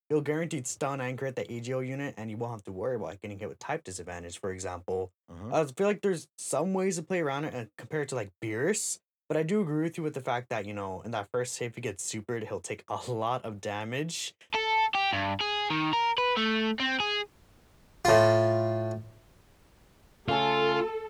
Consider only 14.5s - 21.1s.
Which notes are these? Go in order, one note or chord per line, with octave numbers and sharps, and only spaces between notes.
A4
G4
G2
G#4
D#3
A#4
B4
A3
C4
G#4
A2 F4
C#3 A3 F4 A4 G#5